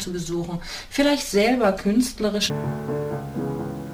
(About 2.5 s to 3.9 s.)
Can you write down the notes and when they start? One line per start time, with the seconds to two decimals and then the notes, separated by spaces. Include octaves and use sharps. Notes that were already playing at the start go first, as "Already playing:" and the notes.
Already playing: D2 D3 A3 D4
2.64 D2
2.88 D3 A3 D4
3.11 C#2
3.34 C#3 E3 G#3 B3
3.59 C#2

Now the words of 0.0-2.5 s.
zu besuchen, vielleicht selber künstlerisch